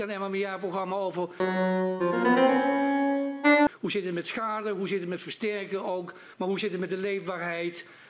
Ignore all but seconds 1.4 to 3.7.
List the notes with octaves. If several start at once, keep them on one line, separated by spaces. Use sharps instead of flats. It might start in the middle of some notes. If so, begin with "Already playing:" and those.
Already playing: F#3
F3
A#3
B3
C4
C#4
D4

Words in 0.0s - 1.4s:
alleen maar een meerjarenprogramma over